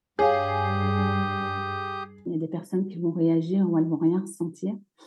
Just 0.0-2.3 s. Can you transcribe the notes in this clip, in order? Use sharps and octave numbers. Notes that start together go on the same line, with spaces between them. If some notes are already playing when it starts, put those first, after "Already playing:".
G2 G4 G#4 C#5 F5 D#6 G6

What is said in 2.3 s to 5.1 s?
Il y a des personnes qui vont réagir ou elles vont rien ressentir.